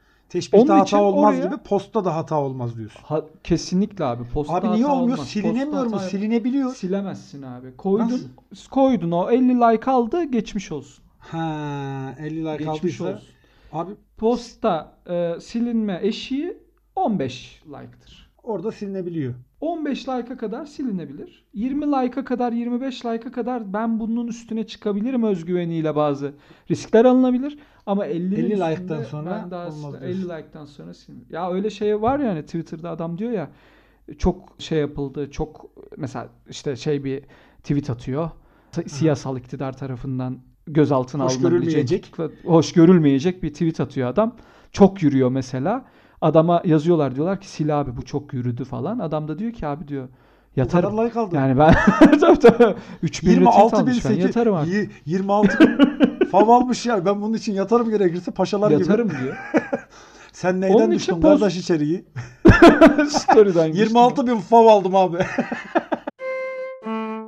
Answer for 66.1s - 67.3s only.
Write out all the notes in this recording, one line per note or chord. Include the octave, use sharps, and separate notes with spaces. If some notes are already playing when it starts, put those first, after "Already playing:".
C5
A3